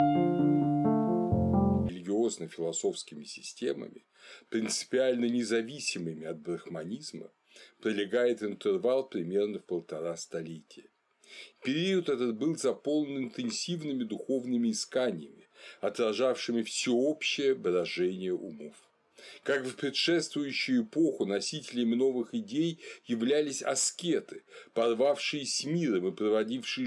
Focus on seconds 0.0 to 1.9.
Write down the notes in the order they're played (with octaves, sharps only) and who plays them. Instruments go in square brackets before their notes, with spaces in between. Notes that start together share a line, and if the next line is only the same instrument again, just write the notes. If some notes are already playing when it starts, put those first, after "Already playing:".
Already playing: [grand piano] D3 F5
F3
D3
D3
A3
F3
F1
G3